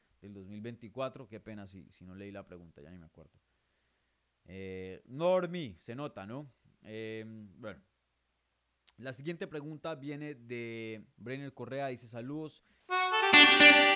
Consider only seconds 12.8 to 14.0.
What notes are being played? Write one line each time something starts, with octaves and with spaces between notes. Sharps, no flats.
F#4
A4
G4
D4 F#4
G4
D4